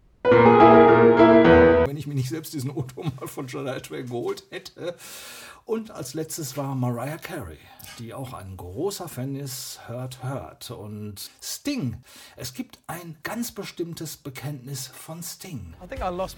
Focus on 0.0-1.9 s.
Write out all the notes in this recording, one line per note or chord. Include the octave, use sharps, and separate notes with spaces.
B4
A#2 A#4
G#4
A#3 E4 G#4
A#4
A#2 A#4
A#3 E4
E2 B4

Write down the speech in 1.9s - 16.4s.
wenn ich mir nicht selbst diesen O-Ton mal von Shania Twain geholt hätte. Und als letztes war Mariah Carey, die auch ein großer Fan ist, hört, hört. Und Sting, es gibt ein ganz bestimmtes Bekenntnis von Sting. I think I lost